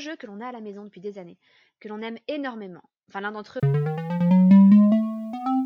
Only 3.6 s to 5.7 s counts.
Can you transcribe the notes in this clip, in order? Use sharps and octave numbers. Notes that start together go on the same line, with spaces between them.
C#3
D3
D#3
E3
F3
F3
F#3
G3
G#3
A3
B3
C4